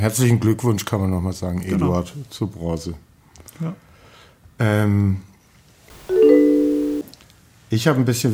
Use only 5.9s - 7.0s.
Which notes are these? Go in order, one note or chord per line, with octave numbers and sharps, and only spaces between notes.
F#4
A4
D4
B4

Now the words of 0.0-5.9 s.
herzlichen Glückwunsch, kann man nochmal sagen, Eduard, zur Bronze. Ja. Ähm,